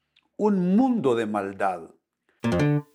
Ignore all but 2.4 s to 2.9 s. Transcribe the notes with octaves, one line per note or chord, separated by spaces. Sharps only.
A#2
F2
D3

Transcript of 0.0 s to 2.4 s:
un mundo de maldad.